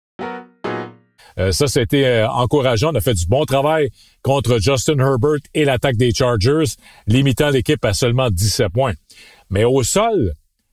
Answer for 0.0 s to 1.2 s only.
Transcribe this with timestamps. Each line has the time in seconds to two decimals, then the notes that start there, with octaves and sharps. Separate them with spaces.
0.19 F#3 B3 F#4 A#4
0.64 A#2 F#3 B3 D#4 G#4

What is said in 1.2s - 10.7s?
Euh, ça, c'était euh, encourageant. On a fait du bon travail contre Justin Herbert et l'attaque des Chargers, limitant l'équipe à seulement 17 points. Mais au sol,